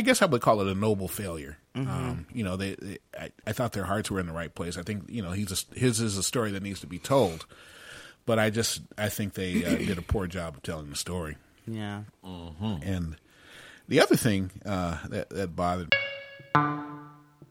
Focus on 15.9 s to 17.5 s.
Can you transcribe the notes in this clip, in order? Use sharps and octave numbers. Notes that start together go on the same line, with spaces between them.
C#5
D3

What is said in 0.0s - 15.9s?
guess, I would call it a noble failure. Um, you know, they, they I, I thought their hearts were in the right place. I think, you know, he's a, his is a story that needs to be told, but I just, I think they uh, did a poor job of telling the story. Yeah. And the other thing uh, that that bothered